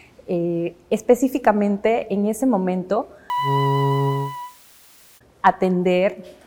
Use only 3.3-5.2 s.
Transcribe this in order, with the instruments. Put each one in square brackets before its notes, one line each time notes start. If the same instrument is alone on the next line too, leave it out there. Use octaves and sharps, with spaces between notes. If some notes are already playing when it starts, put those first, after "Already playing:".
Already playing: [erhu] B5
[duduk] C#3